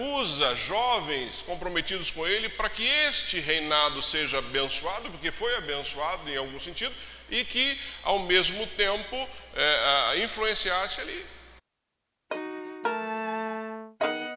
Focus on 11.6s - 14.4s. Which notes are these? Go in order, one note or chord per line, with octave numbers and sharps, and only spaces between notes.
D#4 F#4 D#5
A3 A#4 A5
D#3 B3 G#4 D#5 F#5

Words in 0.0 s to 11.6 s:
Usa jovens comprometidos com ele para que este reinado seja abençoado, porque foi abençoado em algum sentido, e que ao mesmo tempo é, influenciasse ali.